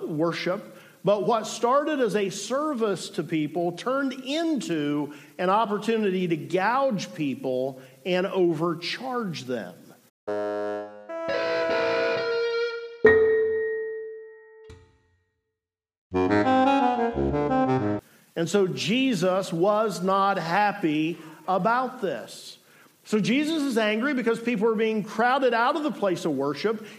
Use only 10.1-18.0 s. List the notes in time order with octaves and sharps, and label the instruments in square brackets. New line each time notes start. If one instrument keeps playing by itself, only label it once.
[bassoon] G#2
E4
[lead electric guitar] B4 C#5
A#4 C5
A#4
[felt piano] A4 A#6
[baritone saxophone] F#2
G#2
C4
C#4
B3
A#3
C#2
D3
C4
C3
G#2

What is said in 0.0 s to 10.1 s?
worship. But what started as a service to people turned into an opportunity to gouge people and overcharge them.